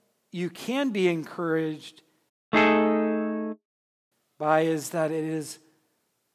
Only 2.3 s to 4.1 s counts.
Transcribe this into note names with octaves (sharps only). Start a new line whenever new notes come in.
A3 D#4 G#4 A4